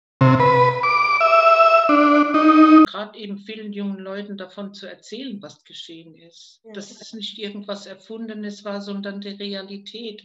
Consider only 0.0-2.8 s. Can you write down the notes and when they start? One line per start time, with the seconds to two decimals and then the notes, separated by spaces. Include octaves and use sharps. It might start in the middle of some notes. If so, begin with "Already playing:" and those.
0.21 C3
0.40 B4
0.83 D6
1.21 E5
1.89 D4
2.34 D#4